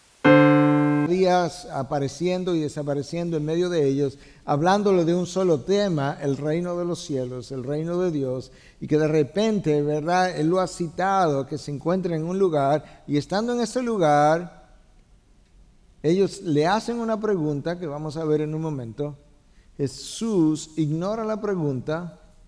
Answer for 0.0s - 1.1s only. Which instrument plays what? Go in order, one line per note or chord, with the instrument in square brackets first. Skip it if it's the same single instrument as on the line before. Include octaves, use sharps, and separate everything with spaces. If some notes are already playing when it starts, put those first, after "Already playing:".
[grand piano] D3 C5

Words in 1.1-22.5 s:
días apareciendo y desapareciendo en medio de ellos, hablándole de un solo tema, el reino de los cielos, el reino de Dios, y que de repente, ¿verdad? Él lo ha citado, que se encuentra en un lugar, y estando en ese lugar, ellos le hacen una pregunta que vamos a ver en un momento, Jesús ignora la pregunta,